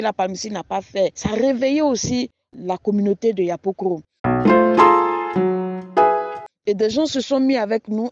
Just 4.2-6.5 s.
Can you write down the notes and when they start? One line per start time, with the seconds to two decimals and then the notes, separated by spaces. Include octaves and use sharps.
4.24 B1
4.45 A3 F4 C5
4.77 F4 G#4 A4 A#5 C6 E6
5.36 F#3
5.97 G#4 B4 E5 G#5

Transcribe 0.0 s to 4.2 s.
la Palmsi n'a pas fait. Ça a réveillé aussi la communauté de Yapokro.